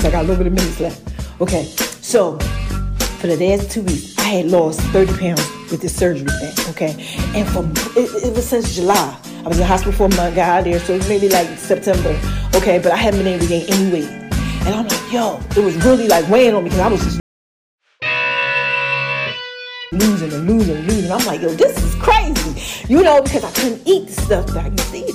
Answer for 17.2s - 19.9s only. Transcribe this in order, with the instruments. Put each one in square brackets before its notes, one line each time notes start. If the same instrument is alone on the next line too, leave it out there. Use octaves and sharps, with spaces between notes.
[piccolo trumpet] B4 [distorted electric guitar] C#5 D#5 [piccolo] E7
[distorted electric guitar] B4